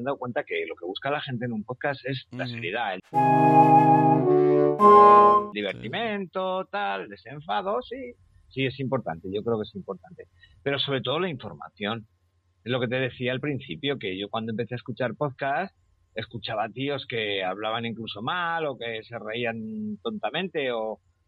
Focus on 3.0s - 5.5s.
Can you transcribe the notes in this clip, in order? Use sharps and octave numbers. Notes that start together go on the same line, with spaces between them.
C3 D#3 G#5
D3 F#4
E2 A#2 G#3 C6